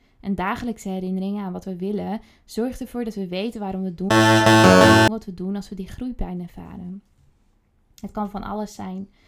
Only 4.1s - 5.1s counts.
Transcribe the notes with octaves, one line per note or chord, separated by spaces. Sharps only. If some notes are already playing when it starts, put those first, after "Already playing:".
Already playing: A2 A3
A2 A3
F#2 F#3
A2 A3